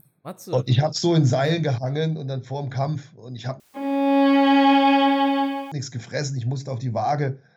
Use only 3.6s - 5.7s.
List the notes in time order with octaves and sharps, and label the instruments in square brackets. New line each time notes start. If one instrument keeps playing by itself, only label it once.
[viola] C#4